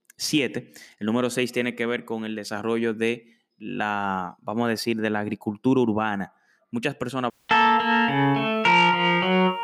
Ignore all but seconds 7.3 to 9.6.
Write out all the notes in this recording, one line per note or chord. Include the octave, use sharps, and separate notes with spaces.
A#3 A4
A#3
C#3
A3
F3 A#4
F3
F#3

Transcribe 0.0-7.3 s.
7. El número 6 tiene que ver con el desarrollo de la, vamos a decir, de la agricultura urbana. Muchas personas